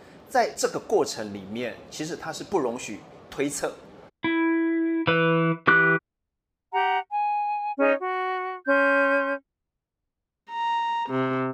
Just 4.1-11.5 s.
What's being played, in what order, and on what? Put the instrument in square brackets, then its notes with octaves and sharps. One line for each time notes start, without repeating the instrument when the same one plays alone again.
[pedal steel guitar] E4
E3 B4
E3 G4 D6 F#6
[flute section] G4 F#5 A#5
G#5
C#4 D#4 G#4 C#5
F#4
C#4 C6 G6
[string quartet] A#5
C3